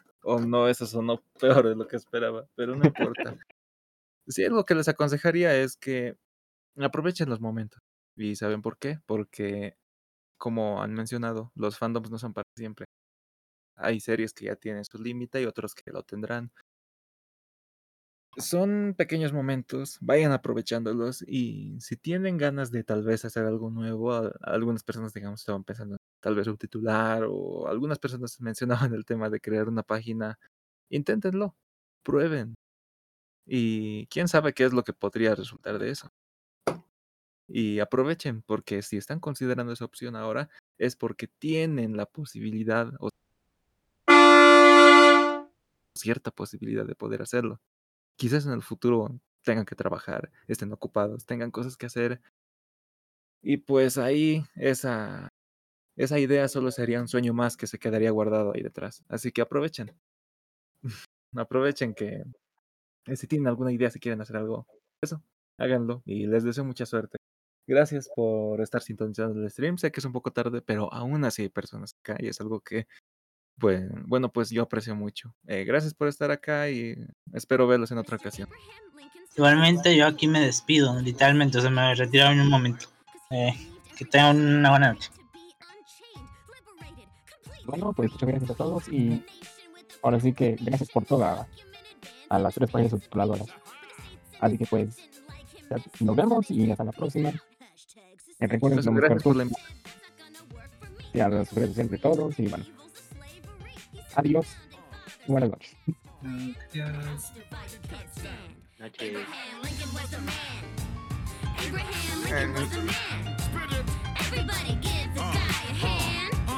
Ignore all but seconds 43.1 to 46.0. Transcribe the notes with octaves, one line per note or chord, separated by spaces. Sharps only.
D4 F4